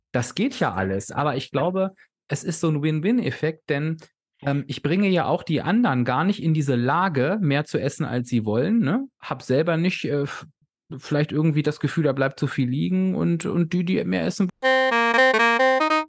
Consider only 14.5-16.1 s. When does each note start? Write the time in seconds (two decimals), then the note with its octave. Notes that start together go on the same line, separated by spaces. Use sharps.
14.64 C4
14.91 A#3
15.13 A#3
15.17 C4
15.33 A3
15.39 A#3
15.59 C4
15.80 D#4
15.90 D#4